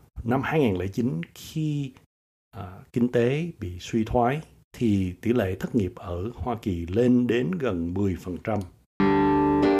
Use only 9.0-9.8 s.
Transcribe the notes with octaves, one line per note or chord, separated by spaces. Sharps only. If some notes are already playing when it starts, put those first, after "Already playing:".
Already playing: D2 D3 G3 D4
A#3 D4 G4